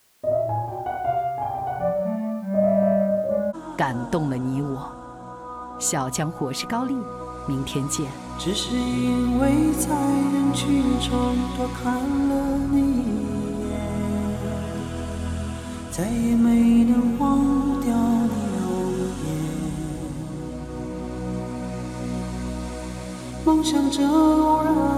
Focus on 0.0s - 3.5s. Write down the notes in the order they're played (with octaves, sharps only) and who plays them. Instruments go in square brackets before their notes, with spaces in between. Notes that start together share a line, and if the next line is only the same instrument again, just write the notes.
[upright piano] D#5
[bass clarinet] B2
[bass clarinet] A#2 [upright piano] E5
[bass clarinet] A2
[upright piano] G#5
[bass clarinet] A#2
[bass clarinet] B2 [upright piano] G5
[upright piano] F#5
[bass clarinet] C3 [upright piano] F5
[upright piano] G#5
G5
G5
F#5
[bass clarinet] F3 [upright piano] D5
[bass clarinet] F#3
A3
A3
G3
[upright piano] D#5
E5
D#5
E5
D#5
D#5
C#5
[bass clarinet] G#3 [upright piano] D5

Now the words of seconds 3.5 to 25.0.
感动了你我。小江湖，我是高丽，明天见。只是因为在人群中多看了你一眼，再也没能忘掉你。梦想着偶然